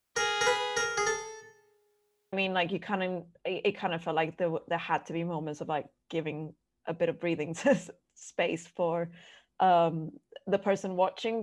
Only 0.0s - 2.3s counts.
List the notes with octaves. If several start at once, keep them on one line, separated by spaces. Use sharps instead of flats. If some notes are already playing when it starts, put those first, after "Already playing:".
G#4 A#4
A#4
B4
A#4
G#4
A4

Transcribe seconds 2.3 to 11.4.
mean, like you kind of it, kind of felt like there there had to be moments of like giving a bit of breathing space for um, the person watching,